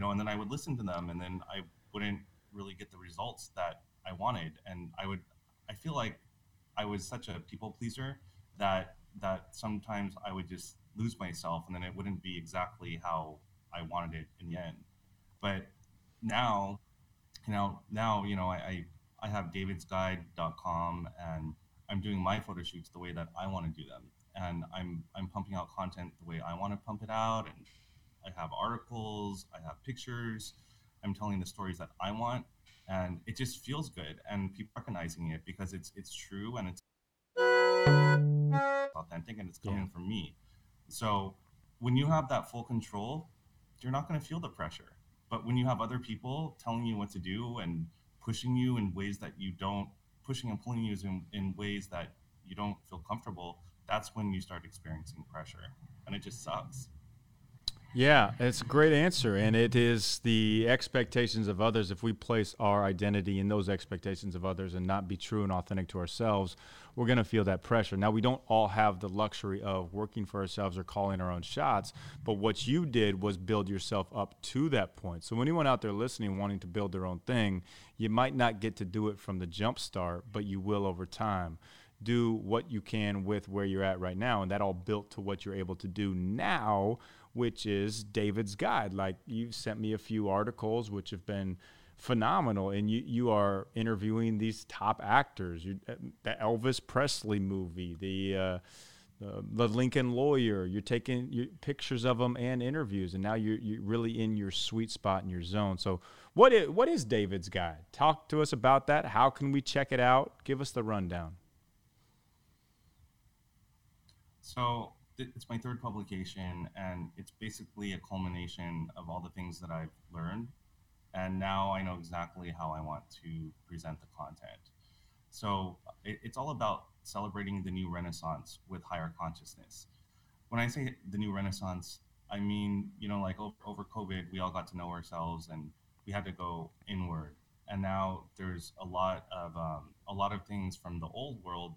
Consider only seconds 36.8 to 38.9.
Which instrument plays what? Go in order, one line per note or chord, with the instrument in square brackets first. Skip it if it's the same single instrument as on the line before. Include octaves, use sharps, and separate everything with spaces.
[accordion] F#3 B4 F#6
[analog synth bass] D3
[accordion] C#4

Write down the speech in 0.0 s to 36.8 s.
know, and then I would listen to them and then I wouldn't really get the results that I wanted and I would I feel like I was such a people pleaser that that sometimes I would just lose myself and then it wouldn't be exactly how I wanted it in the end. But now, you know, now you know I, I I have davidsguide.com and I'm doing my photo shoots the way that I want to do them. And I'm I'm pumping out content the way I want to pump it out. And I have articles, I have pictures, I'm telling the stories that I want. And it just feels good and people recognizing it because it's it's true and it's